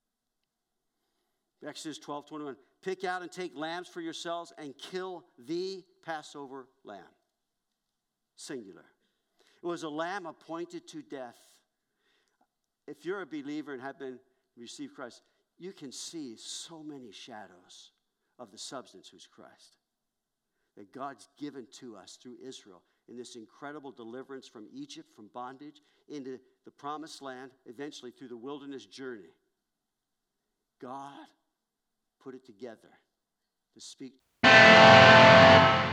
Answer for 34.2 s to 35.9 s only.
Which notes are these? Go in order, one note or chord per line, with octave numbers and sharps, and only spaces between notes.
A3 C4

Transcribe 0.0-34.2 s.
Exodus 12 21. Pick out and take lambs for yourselves and kill the Passover lamb. Singular. It was a lamb appointed to death. If you're a believer and have been received Christ, you can see so many shadows of the substance who's Christ. That God's given to us through Israel in this incredible deliverance from Egypt, from bondage, into the promised land, eventually through the wilderness journey. God put it together to speak